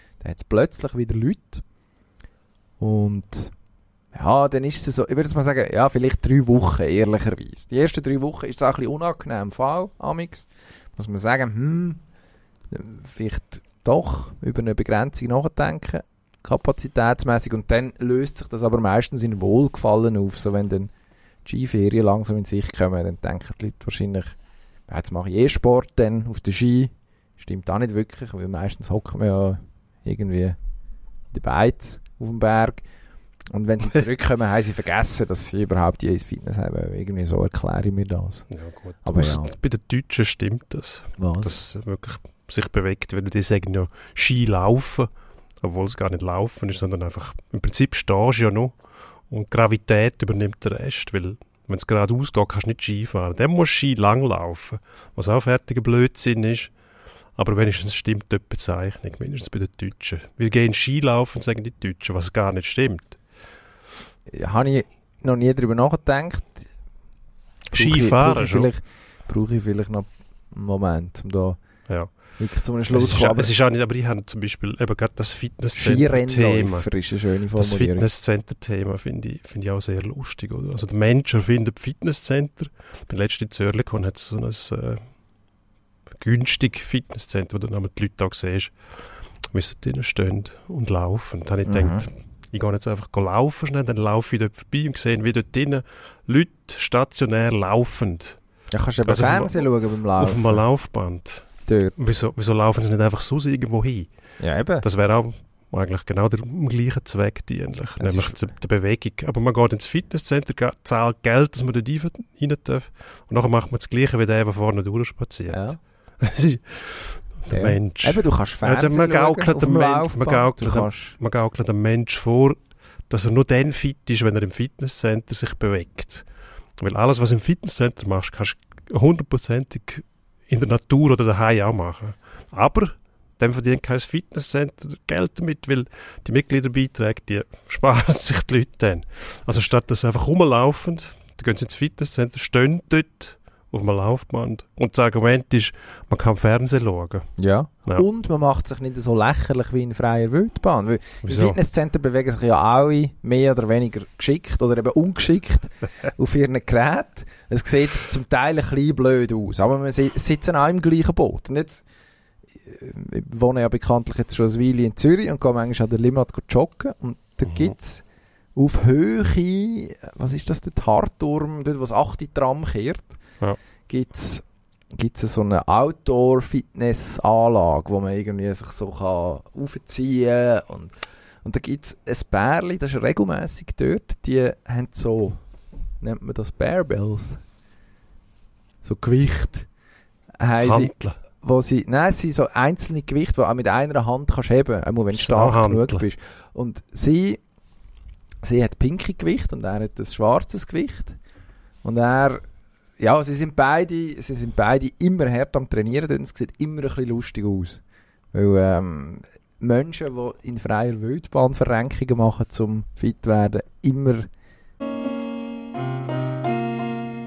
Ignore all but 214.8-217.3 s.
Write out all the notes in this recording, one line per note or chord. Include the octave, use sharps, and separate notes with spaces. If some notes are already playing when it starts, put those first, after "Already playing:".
Already playing: A#3 C#4 D#4
C#4
C3 F4
C3 D#4
A#3 F4
F4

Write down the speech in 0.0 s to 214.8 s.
Dann hat es plötzlich wieder Leute. Und ja, dann ist es so, ich würde jetzt mal sagen, ja, vielleicht drei Wochen, ehrlicherweise. Die ersten drei Wochen ist es auch ein bisschen unangenehm, Fall, Amix. Muss man sagen, hm, vielleicht doch über eine Begrenzung nachdenken, kapazitätsmäßig und dann löst sich das aber meistens in Wohlgefallen auf, so wenn dann die Skiferien langsam in sich kommen, dann denken die Leute wahrscheinlich, jetzt mache ich eh Sport dann auf der Ski. Stimmt auch nicht wirklich, weil meistens hocken wir ja irgendwie in der Beiz auf dem Berg. Und wenn sie zurückkommen, haben sie vergessen, dass sie überhaupt je ins Fitness haben. Irgendwie so erkläre ich mir das. Ja, gut. Aber ja. Bei den Deutschen stimmt das. Was? Dass es wirklich sich bewegt. Wenn die sagen ja Ski laufen, obwohl es gar nicht laufen ist, sondern einfach im Prinzip stehst du ja noch und Gravität übernimmt den Rest, weil wenn es geradeaus geht, kannst du nicht Ski fahren. Dann musst du Ski lang laufen, was auch fertiger Blödsinn ist. Aber wenigstens stimmt die Bezeichnung, mindestens bei den Deutschen. Wir gehen Ski laufen, sagen die Deutschen, was gar nicht stimmt. Habe ich noch nie darüber nachgedacht. Ich- Skifahren ich vielleicht, brauche ich vielleicht noch einen Moment, um da Ja. wirklich zu einem Schluss zu kommen. es ist auch nicht, aber ich habe zum Beispiel eben gerade das Fitnesscenter-Thema. Ist eine schöne Das. Fitnesscenter-Thema finde ich, finde ich auch sehr lustig. Oder? Also der Mensch erfindet Fitnesscenter. Beim letzten in Zürich gekommen, hat so ein äh, günstig Fitnesscenter, wo du dann die Leute auch siehst, sie drinnen stehen und laufen. Dann habe ich Mhm. gedacht, ich gehe jetzt einfach laufen schnell, dann laufe ich dort vorbei und sehe, wie dort drinnen Leute stationär laufend Ja, kannst du eben Also auf Fernsehen schauen beim auf einem Laufen. Laufband. Dort. Wieso, wieso laufen sie nicht einfach so irgendwo hin? Ja, eben. Das wäre auch eigentlich genau der dem gleichen Zweck dienlich, Es nämlich der, der Bewegung. Aber man geht ins Fitnesscenter, zahlt Geld, dass man dort rein rein darf und nachher macht man das Gleiche wie der, der vorne durchspaziert. Ja. Der Ja. Mensch. Eben, du kannst Ja, Fernsehen man schauen gaukelt dem Mensch- man gaukelt Man gaukelt Mensch vor, dass er nur dann fit ist, wenn er im Fitnesscenter sich bewegt. Weil alles, was du im Fitnesscenter machst, kannst du hundertprozentig in der Natur oder daheim auch machen. Aber dann verdient kein Fitnesscenter Geld damit, weil die Mitgliederbeiträge, die sparen sich die Leute dann. Also statt dass sie einfach rumlaufen, dann gehen sie ins Fitnesscenter, stehen dort auf einem Laufband und das Argument ist, man kann Fernsehen schauen. ja. Ja. Und man macht sich nicht so lächerlich wie in freier Wildbahn. Weil Im Wieso? Fitnesscenter bewegen sich ja alle mehr oder weniger geschickt oder eben ungeschickt auf ihren Geräten. Es sieht zum Teil ein bisschen blöd aus, aber wir si- sitzen auch im gleichen Boot. Und jetzt, äh, ich wohne ja bekanntlich jetzt schon eine Weile in Zürich und gehe manchmal an der Limmat joggen und da Mhm. gibt's auf Höhe, was ist das, dort Hartturm, dort wo das 8. Tram kehrt, Ja. gibt's gibt's so eine Outdoor-Fitness-Anlage, wo man irgendwie sich so kann aufziehen und und da gibt's ein Bärli, das ist regelmäßig dort, die haben so, nennt man das Barbells, so Gewicht, haben sie, Handeln. wo sie, nein, es sind so einzelne Gewichte, die auch mit einer Hand kannst heben, einmal wenn du stark Handeln. genug bist. Und sie, sie hat pinke Gewicht und er hat ein schwarzes Gewicht. Und er, ja, sie sind beide, sie sind beide immer hart am Trainieren und es sieht immer ein bisschen lustig aus. Weil, ähm, Menschen, die in freier Wildbahn Verrenkungen machen, zum fit werden, immer,